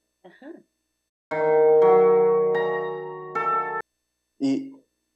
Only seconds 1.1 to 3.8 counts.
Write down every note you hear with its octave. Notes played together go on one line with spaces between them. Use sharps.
D#3
F#3
A#5
A4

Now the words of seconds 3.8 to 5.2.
Y